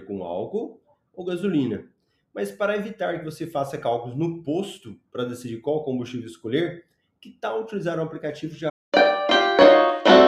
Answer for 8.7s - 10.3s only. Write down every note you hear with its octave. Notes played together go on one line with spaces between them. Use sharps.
D5 G5
F4 G4
D#4 F4 F#4 C#5
G3 A3 C4 D#4 F#4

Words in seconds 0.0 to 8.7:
com álcool ou gasolina. Mas para evitar que você faça cálculos no posto para decidir qual combustível escolher, que tal utilizar um aplicativo que já